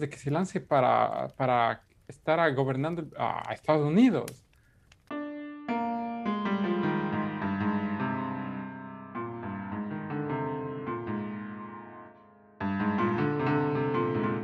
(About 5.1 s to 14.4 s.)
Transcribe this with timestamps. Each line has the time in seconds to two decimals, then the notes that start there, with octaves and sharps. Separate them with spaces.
5.11 D4
5.68 A#3
6.25 G#3
6.45 G3
6.64 F3
6.83 D#3
7.12 G#2
7.42 G2
7.60 G#2
8.00 C3
9.15 A#2
9.43 G2
9.72 G#2
9.91 D#3
10.10 D3
10.29 C3
10.87 A#2
11.07 G#2
12.61 G2
12.80 G#2
12.98 A#2
13.18 D3
13.39 C3
13.46 D3
13.75 C3
13.94 A#2
14.14 G#2
14.23 A#2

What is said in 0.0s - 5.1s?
de que se lance para, para estar gobernando a Estados Unidos.